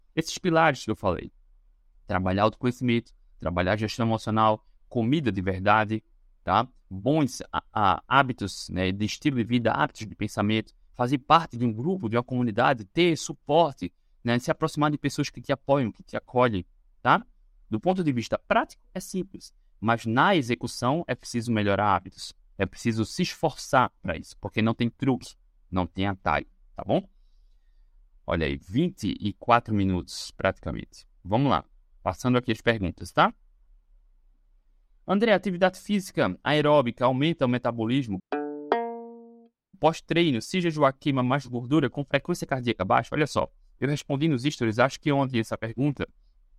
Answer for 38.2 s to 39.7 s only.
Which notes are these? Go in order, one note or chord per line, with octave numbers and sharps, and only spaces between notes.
D3
A#3